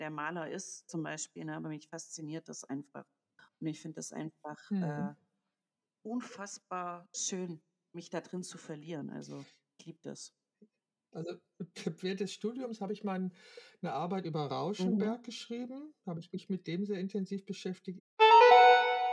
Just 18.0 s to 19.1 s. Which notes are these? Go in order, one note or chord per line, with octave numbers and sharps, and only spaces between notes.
A4
A#5
B4
F#5